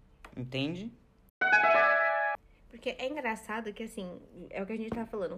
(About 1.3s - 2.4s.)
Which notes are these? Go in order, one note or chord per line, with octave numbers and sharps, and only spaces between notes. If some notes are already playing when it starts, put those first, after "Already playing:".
F#5
G#5
E5
D5